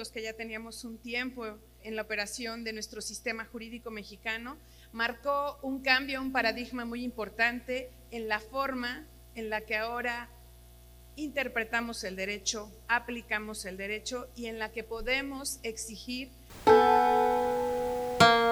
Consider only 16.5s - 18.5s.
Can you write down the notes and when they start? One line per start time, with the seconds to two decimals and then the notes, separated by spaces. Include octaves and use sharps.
16.67 B3 A4 B4 F#5 G#5 G6
18.20 A#3